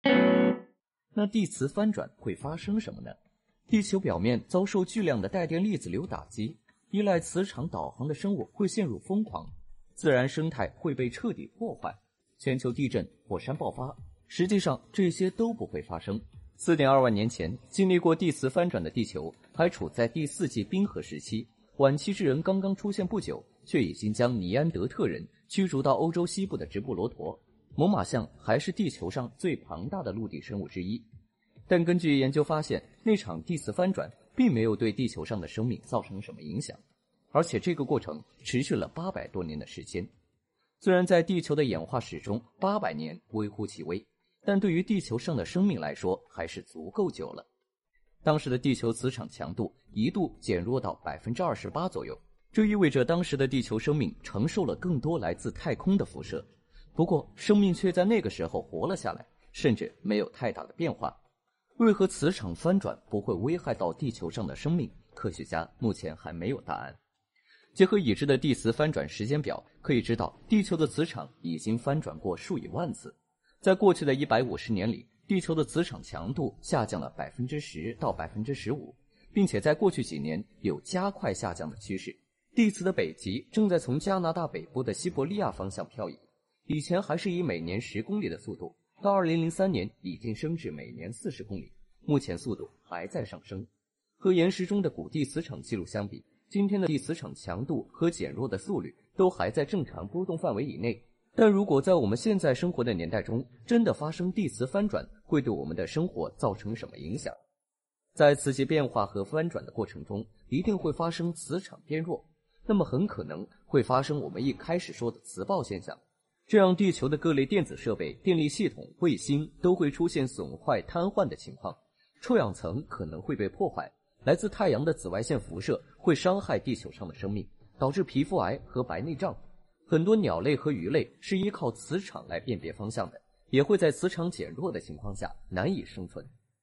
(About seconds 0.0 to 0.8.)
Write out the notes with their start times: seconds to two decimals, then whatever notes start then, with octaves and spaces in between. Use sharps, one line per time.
0.06 C#4
0.09 B3
0.12 A2
0.15 F#3